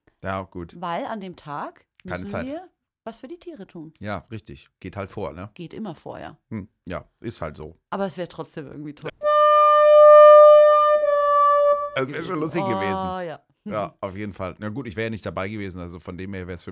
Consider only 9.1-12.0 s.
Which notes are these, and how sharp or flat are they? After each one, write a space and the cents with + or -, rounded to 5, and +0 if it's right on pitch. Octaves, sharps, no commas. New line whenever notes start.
D5 +35
D5 -25